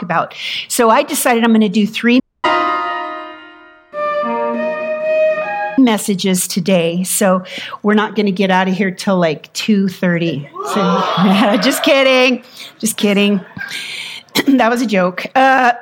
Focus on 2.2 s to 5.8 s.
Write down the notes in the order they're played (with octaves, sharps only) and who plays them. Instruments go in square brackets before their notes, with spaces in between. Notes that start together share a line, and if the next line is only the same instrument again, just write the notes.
[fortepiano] D#4 F4 D#5 A#5 B5
[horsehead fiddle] D5
A#3
D#5
D#5
G#5